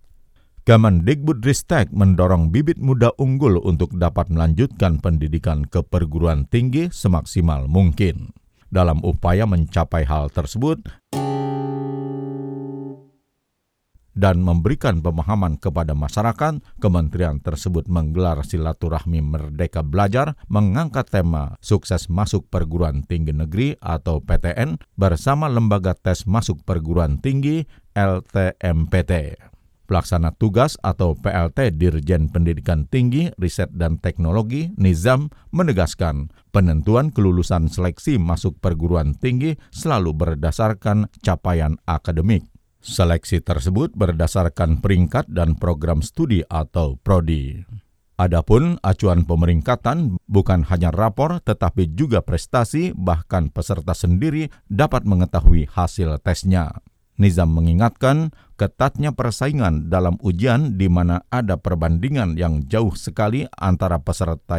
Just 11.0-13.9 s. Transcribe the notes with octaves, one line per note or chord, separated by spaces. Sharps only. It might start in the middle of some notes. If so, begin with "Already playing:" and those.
C#3 D4 G4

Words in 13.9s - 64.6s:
dan memberikan pemahaman kepada masyarakat, kementerian tersebut menggelar silaturahmi Merdeka Belajar mengangkat tema Sukses Masuk Perguruan Tinggi Negeri atau PTN bersama Lembaga Tes Masuk Perguruan Tinggi LTMPT. Pelaksana Tugas atau PLT Dirjen Pendidikan Tinggi, Riset dan Teknologi Nizam menegaskan penentuan kelulusan seleksi masuk perguruan tinggi selalu berdasarkan capaian akademik. Seleksi tersebut berdasarkan peringkat dan program studi atau prodi. Adapun acuan pemeringkatan bukan hanya rapor tetapi juga prestasi bahkan peserta sendiri dapat mengetahui hasil tesnya. Nizam mengingatkan ketatnya persaingan dalam ujian di mana ada perbandingan yang jauh sekali antara peserta